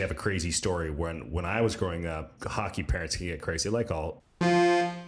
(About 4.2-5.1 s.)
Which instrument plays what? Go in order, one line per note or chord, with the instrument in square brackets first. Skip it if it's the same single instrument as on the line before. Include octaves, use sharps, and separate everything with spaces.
[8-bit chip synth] F3 F4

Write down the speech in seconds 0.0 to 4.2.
have a crazy story. When when I was growing up, hockey parents can get crazy, like all